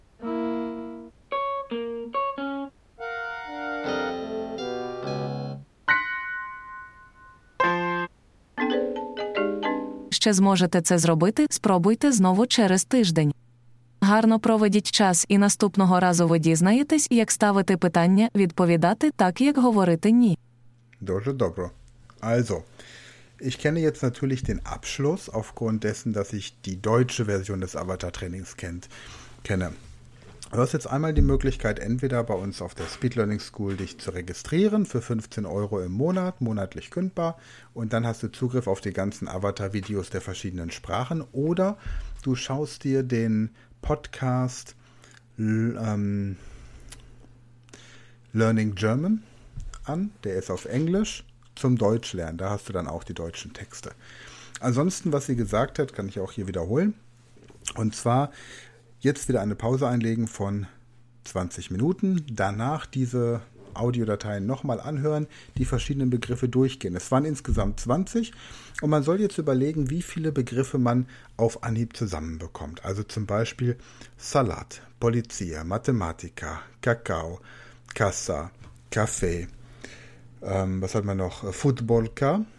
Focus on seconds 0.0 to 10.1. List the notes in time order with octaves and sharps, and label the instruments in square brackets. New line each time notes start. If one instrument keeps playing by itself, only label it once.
[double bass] A#3 E4
[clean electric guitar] C#5
A#3
C#5
C#4
[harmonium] A#4 F5 F#5
[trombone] D4
[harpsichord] F2 G3 D#5
[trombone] A3
[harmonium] B2 G4 [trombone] B3 [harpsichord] F5
[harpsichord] C#2 G#5 [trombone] B3
[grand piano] C6 F#6 A#6 B6 C#7
F3 C5
[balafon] B3 C4 D4 A4 G5
G#4 B4 C5 D5
A5
G#4 D#5 G#5
G#3 D#4 G4 G#4 D5 D#5
C4 D4 B4 D#5 G#5 A5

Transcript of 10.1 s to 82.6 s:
ще зможете це зробити, спробуйте знову через тиждень. Гарно проведіть час і наступного разу ви дізнаєтесь, як ставити питання, відповідати так, як говорити ні. Дуже добре. Also, ich kenne jetzt natürlich den Abschluss aufgrund dessen, dass ich die deutsche Version des Avatar-Trainings kenne. Du hast jetzt einmal die Möglichkeit, entweder bei uns auf der Speed Learning School dich zu registrieren für 15 Euro im Monat, monatlich kündbar, und dann hast du Zugriff auf die ganzen Avatar-Videos der verschiedenen Sprachen, oder du schaust dir den Podcast ähm, Learning German an, der ist auf Englisch zum Deutschlernen. Da hast du dann auch die deutschen Texte. Ansonsten, was sie gesagt hat, kann ich auch hier wiederholen. Und zwar jetzt wieder eine Pause einlegen von 20 Minuten. Danach diese Audiodateien nochmal anhören, die verschiedenen Begriffe durchgehen. Es waren insgesamt 20 und man soll jetzt überlegen, wie viele Begriffe man auf Anhieb zusammenbekommt. Also zum Beispiel Salat, Polizia, Mathematica, Kakao, Kassa, Kaffee, ähm, was hat man noch? Footballka,